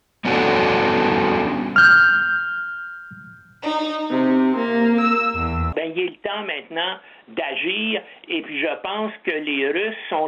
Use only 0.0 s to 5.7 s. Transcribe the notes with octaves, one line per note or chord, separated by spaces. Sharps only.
G3 B3 C#4 D4 F#4 A4
F6 G6
D#4
C3
A#3
E6
E2